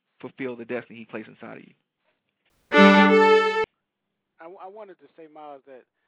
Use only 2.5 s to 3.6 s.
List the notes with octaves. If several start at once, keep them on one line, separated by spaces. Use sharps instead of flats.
G3 D4 A4
A4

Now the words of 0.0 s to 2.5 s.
fulfill the destiny He placed inside of you.